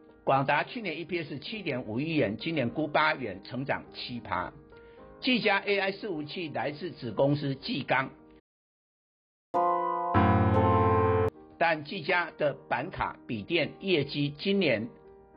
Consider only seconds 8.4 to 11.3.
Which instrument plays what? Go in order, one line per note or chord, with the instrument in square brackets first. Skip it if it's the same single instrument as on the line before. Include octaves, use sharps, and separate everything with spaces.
[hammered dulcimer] F3 B4 C6
[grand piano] F#2 A2
[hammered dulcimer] C4 A4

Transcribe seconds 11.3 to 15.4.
但技嘉的板卡笔电业绩今年